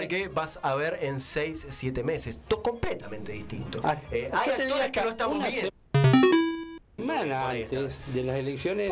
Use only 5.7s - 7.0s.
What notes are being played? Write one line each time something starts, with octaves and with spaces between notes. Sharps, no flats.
C#3
C3
C4
F#4
E4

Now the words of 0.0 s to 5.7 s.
al que vas a ver en 6, 7 meses. To- completamente distinto. Ah, Eh, hay actores que no estamos una viendo.